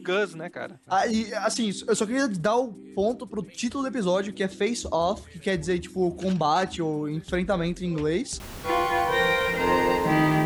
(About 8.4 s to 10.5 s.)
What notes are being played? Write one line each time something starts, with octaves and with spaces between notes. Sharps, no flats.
F4 B4 G5 C#6
A#4 C5 G5 A#6
F2 D#3 C5 A#5
D#3 A3 D#4 E4 G4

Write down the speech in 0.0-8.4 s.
Gus, né, cara? Ah, e, assim, eu só queria dar o ponto pro título do episódio, que é Face Off, que quer dizer, tipo, combate ou enfrentamento em inglês.